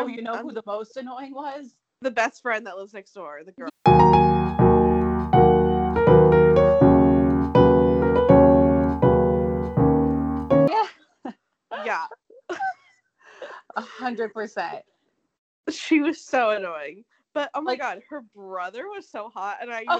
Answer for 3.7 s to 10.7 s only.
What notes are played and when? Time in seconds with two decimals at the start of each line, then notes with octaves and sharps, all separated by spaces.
3.86 D#2 D#3 F#3 A#3 G#5
3.99 A#5
4.13 G#5
4.59 D#2 D#3 F#3 A#3
5.33 D#2 D#3 F#3 A#3 F#5
5.96 A#4
6.07 D#2 D#3 F#3 A#3 B4
6.32 A#4
6.56 C#5
6.81 D#2 C#3 F#3 C#4
7.55 D#2 C#3 F#3 C#4 B4
8.02 A#4
8.16 B4
8.29 D#2 C#3 F#3 C#4 C#5
9.02 D#2 C#3 F#3 C#4 B4
9.77 D#2 D#3 A#3 C#4
10.50 D#3 A#3 C#4 C#5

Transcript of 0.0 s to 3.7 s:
I'm, you know I'm who the most annoying was? the best friend that lives next door, the girl.